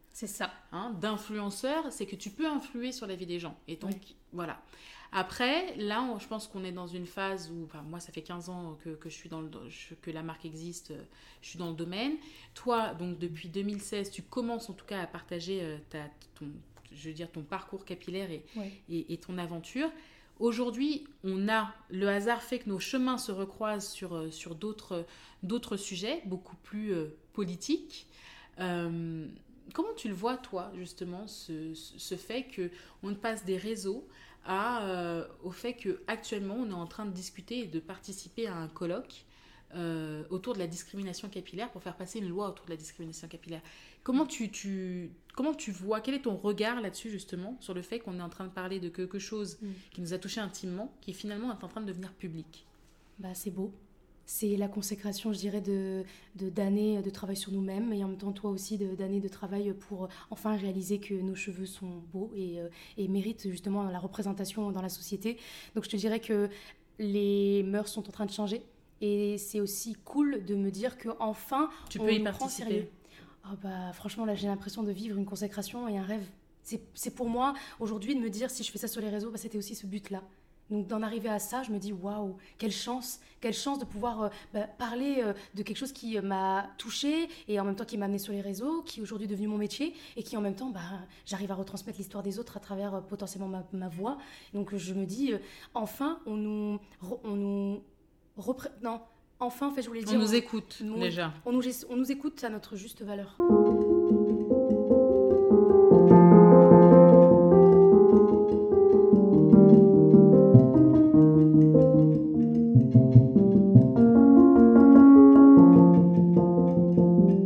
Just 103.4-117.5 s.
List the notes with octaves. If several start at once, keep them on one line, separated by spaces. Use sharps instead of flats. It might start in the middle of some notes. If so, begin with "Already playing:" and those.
Already playing: F4
G#3
G#3
F4
G#3
G#3
C4
G#3
C4
G4
G4
G#3
G4
F3
F3
G#3
C4
F3
C4
C4
F3
G4
G4
G#3
G#3
G#3
G#3
G4
G#3
G3
D#3
G3
G3
D#3
G3
C4
C3
D#4
D#4
D#3
D#4
D#3
C4
D#3
D#3
A#3
A#3
C3
C3
C3
G3
G3
C3
A#3
C#4
F4
A#3
C#4
C#4
G#4
C#4
F3
F3
F3
F3
F3
C4
F3
F3
G3